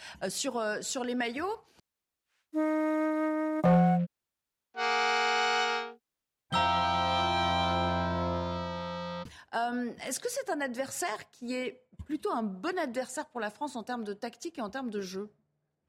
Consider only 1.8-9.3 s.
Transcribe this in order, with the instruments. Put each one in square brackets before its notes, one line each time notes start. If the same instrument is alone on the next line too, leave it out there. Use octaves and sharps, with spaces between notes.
[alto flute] D#4
[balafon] F3 C5 [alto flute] F#5
[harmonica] A#3 G#4 F#5
[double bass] F2 E4 [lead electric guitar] F3 F5 [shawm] G5 [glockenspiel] A#5 E6 G7